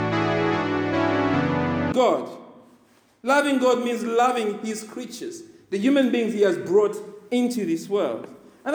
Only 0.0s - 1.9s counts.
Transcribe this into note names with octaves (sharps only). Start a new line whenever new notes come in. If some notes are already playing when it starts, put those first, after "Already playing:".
Already playing: A2 E3 D4 F#4
E4 G#4
G#2 E3 D4 F#4
C#4 E4
F#2 C#3 E3 B3 D4